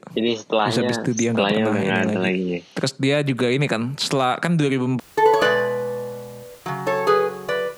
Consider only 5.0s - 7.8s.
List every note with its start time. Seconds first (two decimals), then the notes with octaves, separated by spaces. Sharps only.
5.17 A4
5.26 B4
5.33 C#5
5.41 B2 G#3 B4 D5
6.66 C#3 F#3
6.86 A4 C#5
7.07 G#4 B4
7.48 B4 D5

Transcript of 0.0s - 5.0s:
Jadi setelahnya, Terus habis itu dia nggak setelahnya pernah lagi. lagi. Terus dia juga ini kan setelah kan 2004